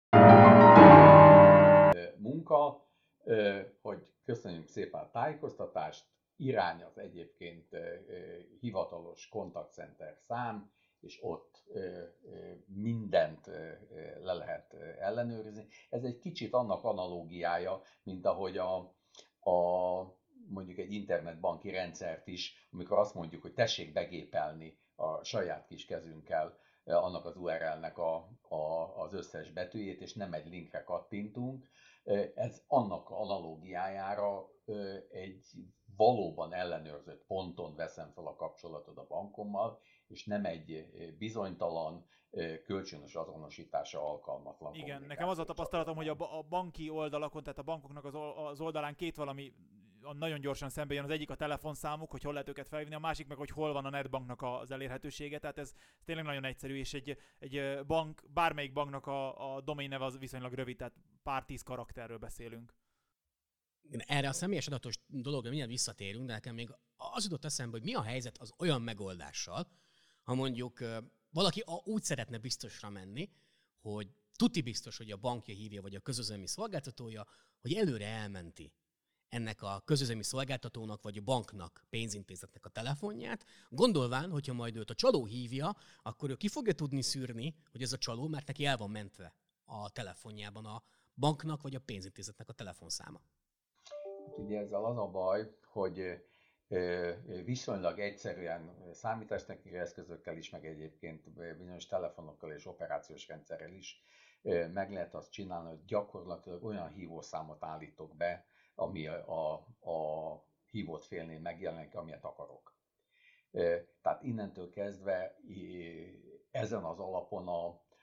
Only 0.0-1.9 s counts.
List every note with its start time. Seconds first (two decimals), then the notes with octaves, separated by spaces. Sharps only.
0.13 A#1 G#2 G3 F5
0.29 G5
0.44 C6
0.61 A#5
0.76 G2 D#3 G3 D4 G#5
0.91 C6